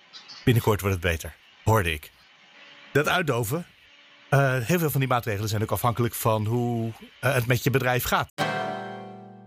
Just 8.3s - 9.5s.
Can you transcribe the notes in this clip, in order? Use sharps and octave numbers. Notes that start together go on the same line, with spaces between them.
A#2 G3 A3 B3 G4 C5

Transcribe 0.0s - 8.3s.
Binnenkort wordt het beter, hoorde ik. Dat uitdoven, heel veel van die maatregelen zijn ook afhankelijk van hoe het met je bedrijf gaat.